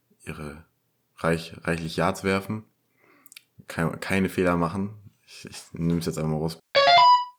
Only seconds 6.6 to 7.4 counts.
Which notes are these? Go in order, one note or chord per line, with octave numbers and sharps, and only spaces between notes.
C#5
F5
B5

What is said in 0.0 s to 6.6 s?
ihre reich, reichlich Yards werfen. Keine, keine Fehler machen. Ich, ich nehme es jetzt einmal raus.